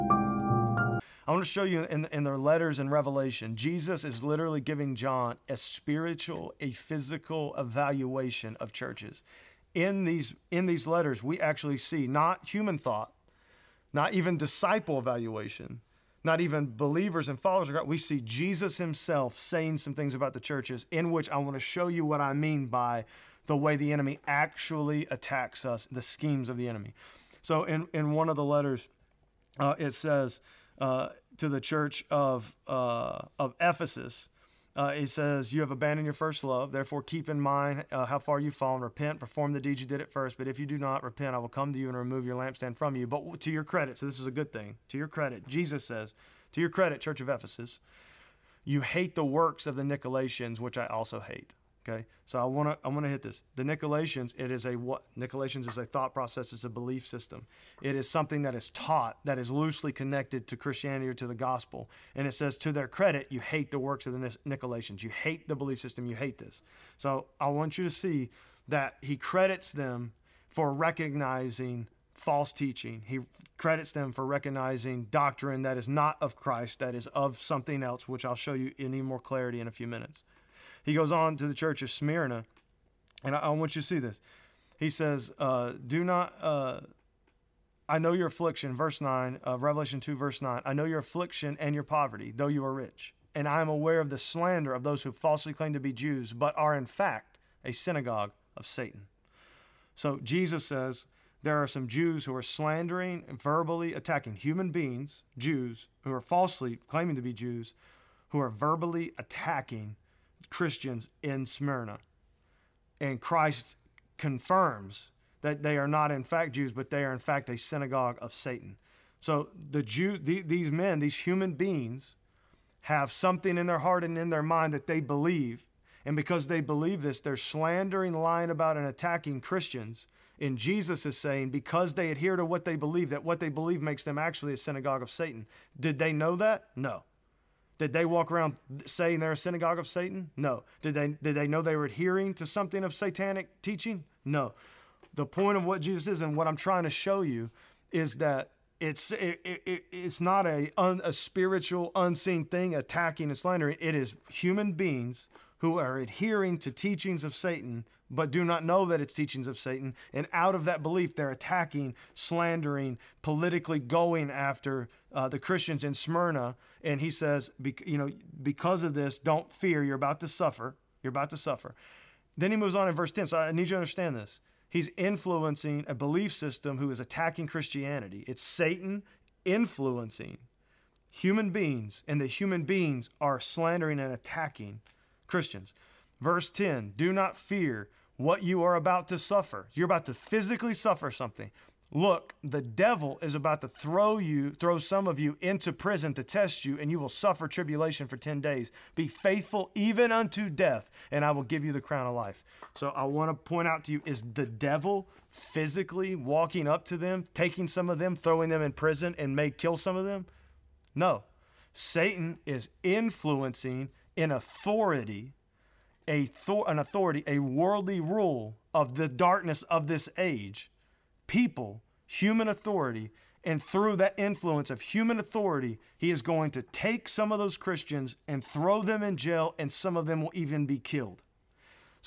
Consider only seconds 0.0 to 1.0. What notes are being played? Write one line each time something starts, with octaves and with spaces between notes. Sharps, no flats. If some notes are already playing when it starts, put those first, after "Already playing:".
Already playing: C2 G#3 F5 G5
G#3 D6
A#2
F6